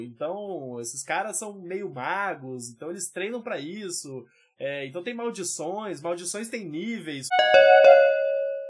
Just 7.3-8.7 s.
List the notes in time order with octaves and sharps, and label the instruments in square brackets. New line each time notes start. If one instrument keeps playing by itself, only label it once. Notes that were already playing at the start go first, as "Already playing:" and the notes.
Already playing: [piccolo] F#5
[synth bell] D#5
C#5
[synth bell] C#5 [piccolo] F5